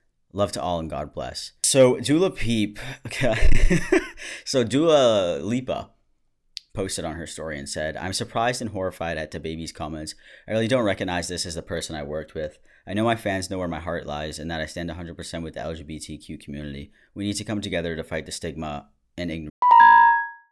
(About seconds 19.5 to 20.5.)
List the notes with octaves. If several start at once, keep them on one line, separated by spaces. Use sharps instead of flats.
B5
A#5
G#6